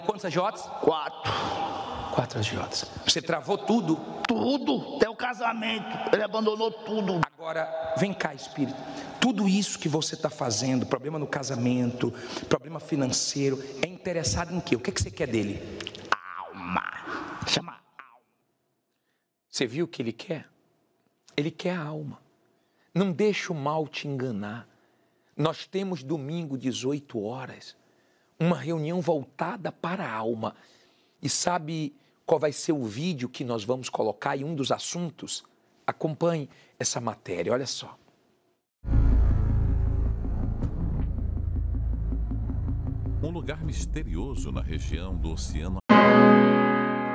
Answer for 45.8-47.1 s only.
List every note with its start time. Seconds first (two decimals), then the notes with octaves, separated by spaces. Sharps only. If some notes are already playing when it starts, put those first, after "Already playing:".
45.89 B2 G#3 C#4